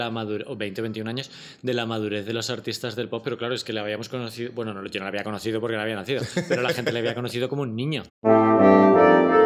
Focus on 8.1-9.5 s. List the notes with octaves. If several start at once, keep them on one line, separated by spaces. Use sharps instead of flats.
A2 A3 C4 G4
G2 A3 C4 G4
F2 A#3 D#4 A4 D5
A#3 D#4 A4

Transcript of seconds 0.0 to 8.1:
la madurez, o 20, 21 años, de la madurez de los artistas del pop, pero claro, es que le habíamos conocido, bueno, no, yo no la había conocido porque no había nacido, pero la gente le había conocido como un niño.